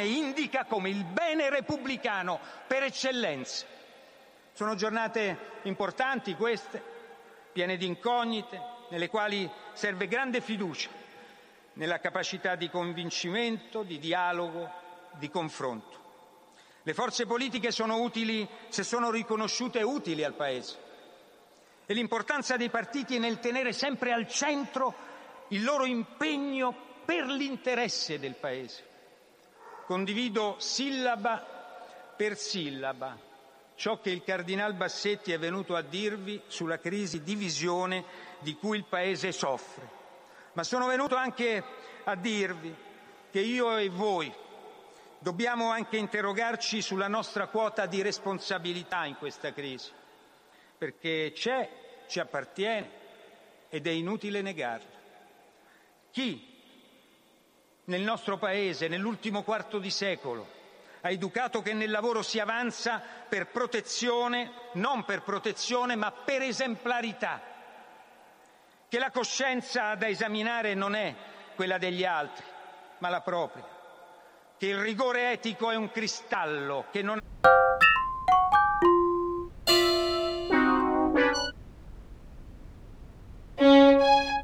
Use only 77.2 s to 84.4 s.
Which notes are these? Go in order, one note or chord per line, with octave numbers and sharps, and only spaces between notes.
C5 F5 G5 D6 F6 G6
E6 A6 A#6 E7 F7
C6
F#5 C#6
G#5 D6 G6
F4 C6
F4 D5 E5 F5
C4 D#4 F#4
C#4 D4 B4
F#6
C#4
G#5